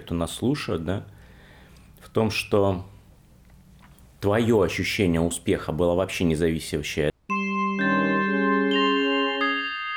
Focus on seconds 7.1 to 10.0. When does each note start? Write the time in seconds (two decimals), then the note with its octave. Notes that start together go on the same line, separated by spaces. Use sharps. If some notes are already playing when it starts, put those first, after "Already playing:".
7.30 G3 C6 E7
7.79 G2 D#3 C#4 G6 A6
8.28 C#4 G#4
8.71 A#6 F7 G7
9.41 D#6 G#6 C7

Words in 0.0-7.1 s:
кто нас слушают, да, в том, что твое ощущение успеха было вообще не зависящее